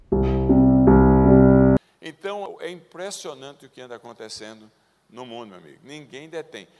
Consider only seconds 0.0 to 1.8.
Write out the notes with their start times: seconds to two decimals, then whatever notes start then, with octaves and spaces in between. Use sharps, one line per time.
0.12 C2
0.49 C3 G3
0.87 C2
1.25 C3 G3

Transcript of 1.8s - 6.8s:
Então, é impressionante o que anda acontecendo no mundo, meu amigo. Ninguém detém.